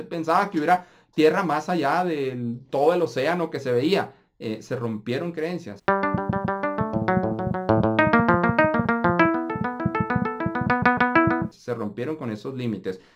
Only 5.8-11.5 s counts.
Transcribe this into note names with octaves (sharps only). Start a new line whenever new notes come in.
G3
D4
G3
G3
G3
D4
A3
A2
F#3
A2
F#3
F#3
A2
A2
D#4
A#3
F3
A#3
D#4
A#3
A#3
F3
E4
B3
A4
B3
E4
A4
B3
A4
E4
B3
B3
B3
B3
E4
B3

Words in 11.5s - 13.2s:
se rompieron con esos límites.